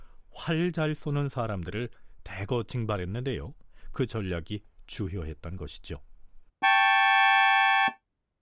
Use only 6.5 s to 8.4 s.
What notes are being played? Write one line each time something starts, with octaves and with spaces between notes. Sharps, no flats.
G5 A5 C#6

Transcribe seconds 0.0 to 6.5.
활 잘 쏘는 사람들을 대거 징발했는데요. 그 전략이 주효했던 것이죠.